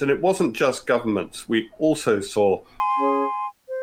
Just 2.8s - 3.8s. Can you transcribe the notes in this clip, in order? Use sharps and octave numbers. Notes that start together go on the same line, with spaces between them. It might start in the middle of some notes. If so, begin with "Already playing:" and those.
Already playing: G#5 C6
C#4 G#4 C#5
C5